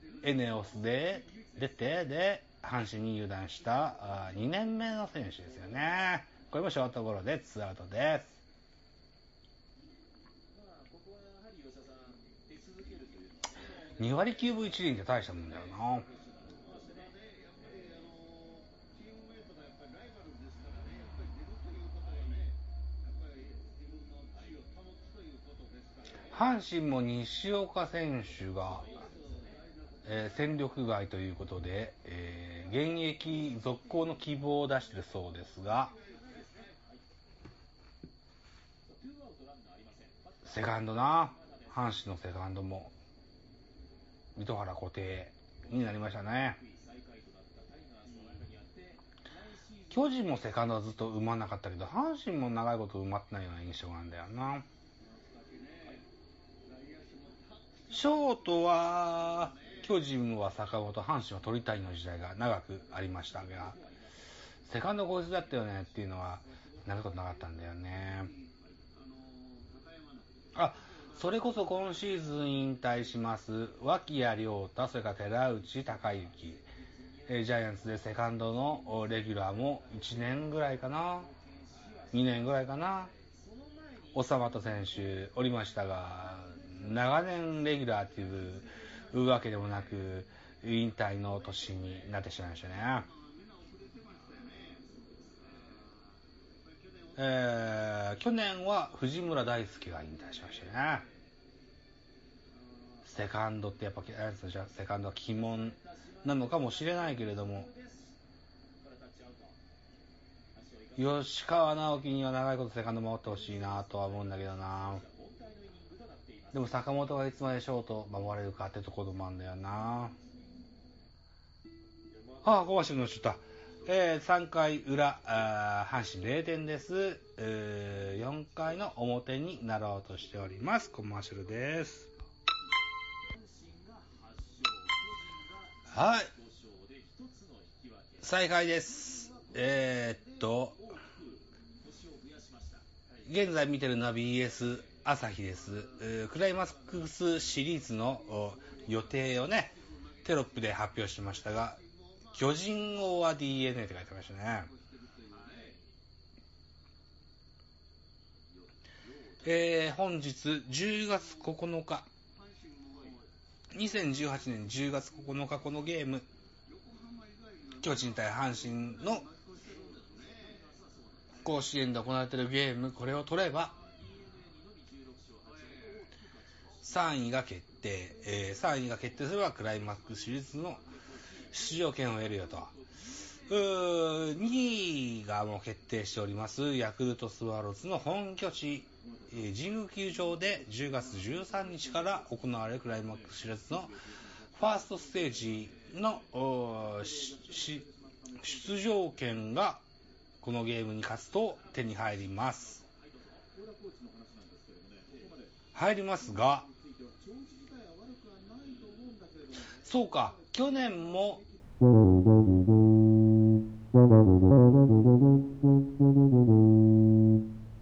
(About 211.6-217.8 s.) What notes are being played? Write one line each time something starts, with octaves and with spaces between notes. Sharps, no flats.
B2
A2
F#2
A2
F#2
A2
B2
A2
F#2
F#2
C#3
B2
C#3
A2
B2
C#3
C#3
C#3
C#3
B2
A2